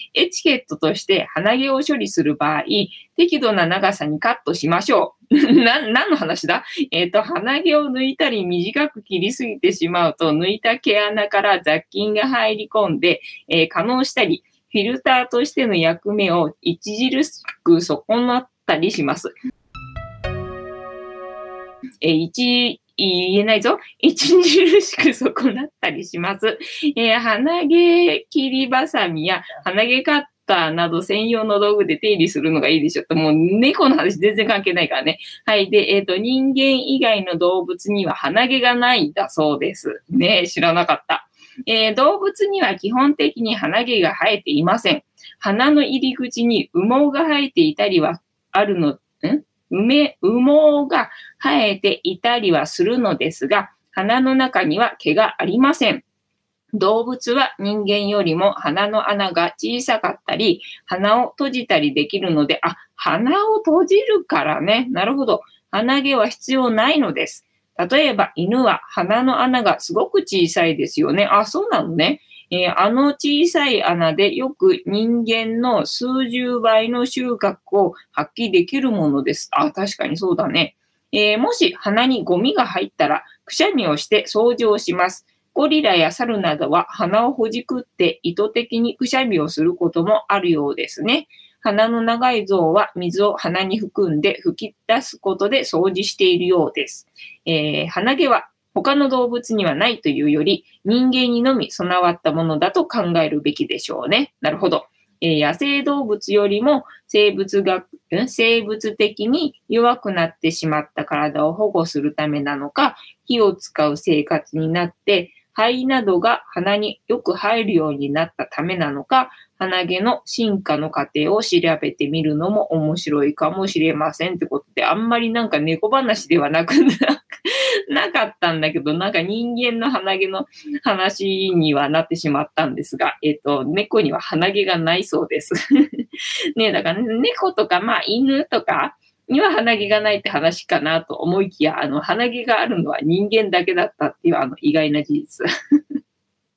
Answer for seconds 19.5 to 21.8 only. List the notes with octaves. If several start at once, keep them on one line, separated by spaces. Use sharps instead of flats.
C2 B2 E6
F2 A2 E5
F#2 C3 F#4 C#5 D#5
A3 A#3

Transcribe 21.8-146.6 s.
えー、一言えないぞ。著しく損なったりします。えー、鼻毛切りばさみや鼻毛カッターなど専用の道具で手入れするのがいいでしょと。もう猫の話全然関係ないからね。はい。で、えっ、ー、と、人間以外の動物には鼻毛がないんだそうです。ね知らなかった。えー、動物には基本的に鼻毛が生えていません。鼻の入り口に羽毛が生えていたりはあるの、ん？梅、羽毛が生えていたりはするのですが、鼻の中には毛がありません。動物は人間よりも鼻の穴が小さかったり、鼻を閉じたりできるので、あ、鼻を閉じるからね。なるほど。鼻毛は必要ないのです。例えば犬は鼻の穴がすごく小さいですよね。あ、そうなのね。えー、あの小さい穴でよく人間の数十倍の収穫を発揮できるものです。あ、確かにそうだね。えー、もし鼻にゴミが入ったら、くしゃみをして掃除をします。ゴリラや猿などは鼻をほじくって意図的にくしゃみをすることもあるようですね。鼻の長い象は水を鼻に含んで吹き出すことで掃除しているようです。えー、鼻毛は他の動物にはないというより人間にのみ備わったものだと考えるべきでしょうね。なるほど。えー、野生動物よりも生物学、生物的に弱くなってしまった体を保護するためなのか、火を使う生活になって、肺などが鼻によく入るようになったためなのか、鼻毛の進化の過程を調べてみるのも面白いかもしれませんってことで、あんまりなんか猫話ではなくな かったんだけど、なんか人間の鼻毛の話にはなってしまったんですが、えっ、ー、と、猫には鼻毛がないそうです。ねだから猫とか、まあ犬とか、には鼻毛がないって話かなと思いきや、あの、鼻毛があるのは人間だけだったっていう、あの、意外な事実